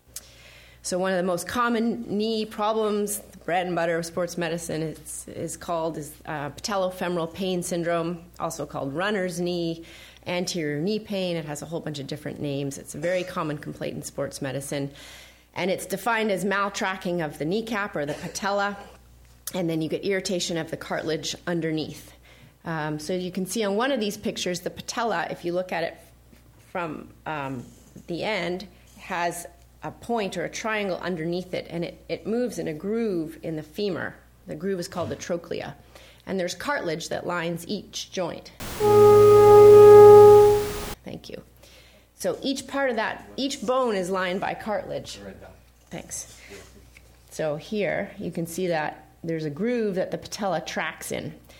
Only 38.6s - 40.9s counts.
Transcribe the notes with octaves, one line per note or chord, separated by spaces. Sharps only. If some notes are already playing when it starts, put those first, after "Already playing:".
A2 G#4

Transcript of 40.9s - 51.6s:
Thank you. So each part of that, each bone is lined by cartilage. Thanks. So here you can see that there's a groove that the patella tracks in.